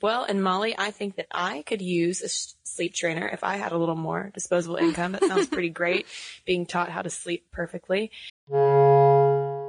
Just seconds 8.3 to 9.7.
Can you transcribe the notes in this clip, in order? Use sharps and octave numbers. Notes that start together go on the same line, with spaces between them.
C#3